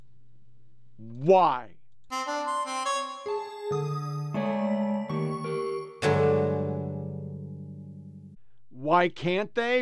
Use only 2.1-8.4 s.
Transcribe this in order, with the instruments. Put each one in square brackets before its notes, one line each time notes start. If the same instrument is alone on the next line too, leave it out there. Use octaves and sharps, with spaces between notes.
[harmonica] C4
D4
C6
C4
C#5
[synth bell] G#4 A5
D3 D#6
[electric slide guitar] G#3 C#5 [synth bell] A3 D5
[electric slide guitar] D#3 A#3 G4 [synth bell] C#6
[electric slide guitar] G4 A#4
[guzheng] G2 D3 F#3 G#3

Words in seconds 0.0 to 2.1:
why?